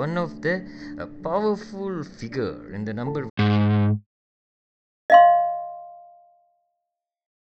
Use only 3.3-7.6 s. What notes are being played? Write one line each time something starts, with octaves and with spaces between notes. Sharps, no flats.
G#2
D#5 F5 C6